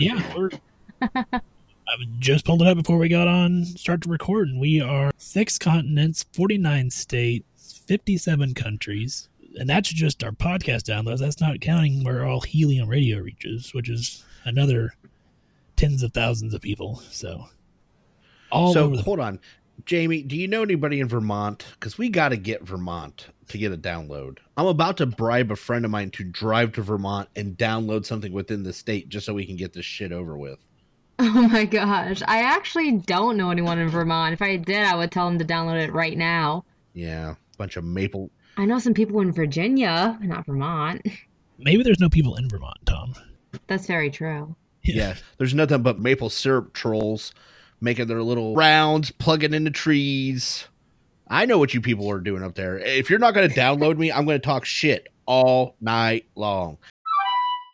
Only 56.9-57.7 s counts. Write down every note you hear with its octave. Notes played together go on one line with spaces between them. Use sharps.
E6
D6
G5
B5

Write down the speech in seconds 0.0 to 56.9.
Yeah, we're. I just pulled it up before we got on start to record, and we are six continents, forty nine states, fifty seven countries, and that's just our podcast downloads. That's not counting where all helium radio reaches, which is another tens of thousands of people. So all so the hold on. Jaimi, do you know anybody in Vermont? Because we got to get Vermont to get a download. I'm about to bribe a friend of mine to drive to Vermont and download something within the state just so we can get this shit over with. oh my gosh. I actually don't know anyone in Vermont. If I did, I would tell them to download it right now. Yeah, bunch of maple. I know some people in Virginia, not Vermont. maybe there's no people in Vermont, Tom. That's very true. Yeah, there's nothing but maple syrup trolls making their little rounds, plugging into trees. I know what you people are doing up there. If you're not going to download me, I'm going to talk shit all night long.